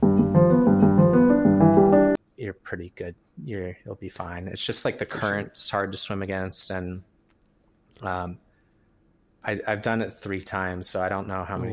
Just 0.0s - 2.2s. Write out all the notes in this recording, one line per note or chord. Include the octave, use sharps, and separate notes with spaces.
G2
G2
F3
B3
G2
G2
F3
B3
D4
G2
E3
G3
D4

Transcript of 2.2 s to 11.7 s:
you're pretty good. You're you'll be fine. It's just like the current; current's hard to swim against, and um, I, I've done it three times, so I don't know how many.